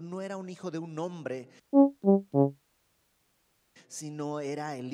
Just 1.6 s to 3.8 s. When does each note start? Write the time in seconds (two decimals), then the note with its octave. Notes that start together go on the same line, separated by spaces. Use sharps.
1.74 C#4
2.05 G3
2.34 C#3